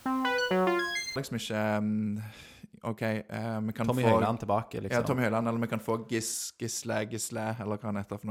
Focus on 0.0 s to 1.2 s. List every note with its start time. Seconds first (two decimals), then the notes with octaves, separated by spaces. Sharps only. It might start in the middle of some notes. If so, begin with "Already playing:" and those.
0.06 C4
0.25 B4
0.38 F#6
0.51 F#3
0.67 F4
0.79 G#6
0.95 C7